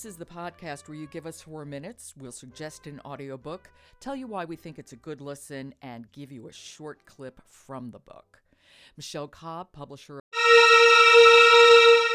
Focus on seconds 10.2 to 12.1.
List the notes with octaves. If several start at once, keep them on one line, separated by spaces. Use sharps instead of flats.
A#4 E6 A#6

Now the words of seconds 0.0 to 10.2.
is the podcast where you give us four minutes, we'll suggest an audiobook, tell you why we think it's a good listen, and give you a short clip from the book. Michelle Cobb, publisher